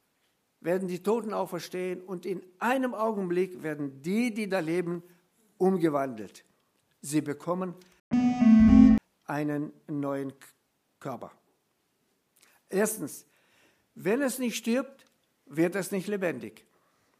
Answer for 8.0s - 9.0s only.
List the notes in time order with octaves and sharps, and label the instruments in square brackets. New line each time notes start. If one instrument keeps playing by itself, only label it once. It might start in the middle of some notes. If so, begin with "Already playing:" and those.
[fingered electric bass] B3
A3
[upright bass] B3
[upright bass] A3 [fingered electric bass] C4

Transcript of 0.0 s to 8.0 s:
werden die Toten auferstehen und in einem Augenblick werden die, die da leben, umgewandelt. Sie bekommen